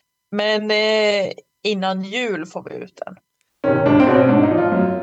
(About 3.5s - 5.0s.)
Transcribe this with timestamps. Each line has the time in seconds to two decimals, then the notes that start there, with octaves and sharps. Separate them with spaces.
3.64 C3 D#3 C#4
3.86 C#2 D4
4.00 C4
4.07 B2
4.14 C#4
4.28 G#2 D4
4.43 D#4
4.50 F3
4.57 F4
4.72 F#2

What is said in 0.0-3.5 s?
Men eh, innan jul får vi ut den.